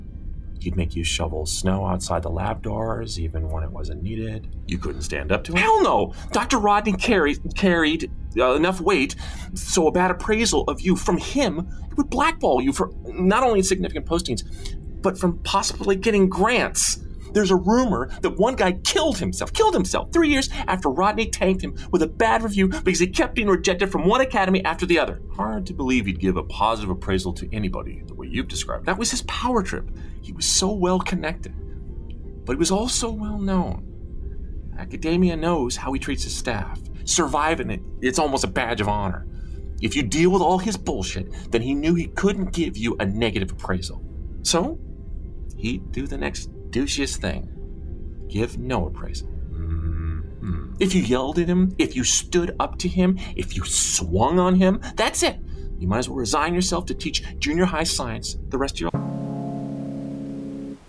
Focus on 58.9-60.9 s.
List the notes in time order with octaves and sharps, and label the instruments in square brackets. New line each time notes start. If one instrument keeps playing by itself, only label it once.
[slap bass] C#3 F3 G#3 A3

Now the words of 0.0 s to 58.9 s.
He'd make you shovel snow outside the lab doors, even when it wasn't needed. You couldn't stand up to him? Hell no! Dr. Rodney carried, carried uh, enough weight so a bad appraisal of you from him would blackball you for not only insignificant postings, but from possibly getting grants. There's a rumor that one guy killed himself, killed himself three years after Rodney tanked him with a bad review because he kept being rejected from one academy after the other. Hard to believe he'd give a positive appraisal to anybody the way you've described. That was his power trip. He was so well connected, but he was also well known. Academia knows how he treats his staff. Surviving it, it's almost a badge of honor. If you deal with all his bullshit, then he knew he couldn't give you a negative appraisal. So, he'd do the next douchiest thing give no appraisal. Mm-hmm. If you yelled at him, if you stood up to him, if you swung on him, that's it. You might as well resign yourself to teach junior high science the rest of your